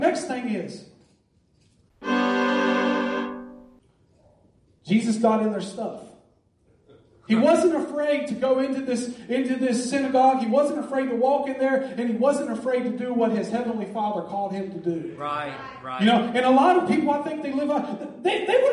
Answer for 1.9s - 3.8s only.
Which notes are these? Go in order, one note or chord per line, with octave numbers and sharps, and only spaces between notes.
G3 B3 D4 G4 C5 C#5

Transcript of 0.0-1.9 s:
Next thing is,